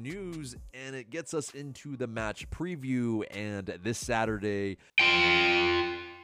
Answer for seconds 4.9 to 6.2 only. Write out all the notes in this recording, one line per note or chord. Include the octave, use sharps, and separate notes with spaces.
F4 G5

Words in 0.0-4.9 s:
news, and it gets us into the match preview. And this Saturday